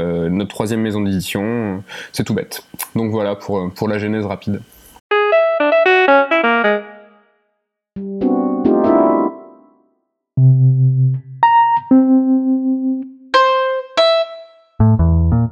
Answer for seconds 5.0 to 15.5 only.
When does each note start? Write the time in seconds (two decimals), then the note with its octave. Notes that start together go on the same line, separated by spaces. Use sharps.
5.11 G#4
5.32 E5
5.60 D4
5.72 E5
5.85 F#4
6.08 C#4
6.31 E4
6.43 A#3
6.64 G#3
7.96 G3
8.21 B3 C4 D4 F#4
8.65 A3 C4 D#4 F4 G4
8.84 D4 E4 F#4 A#4 E5
10.37 C3
11.43 A#5
11.91 C4
13.34 C5
13.97 E5
14.80 A2
14.99 E2
15.32 A#2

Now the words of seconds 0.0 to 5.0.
notre troisième maison d'édition. C'est tout bête. Donc voilà pour, pour la genèse rapide.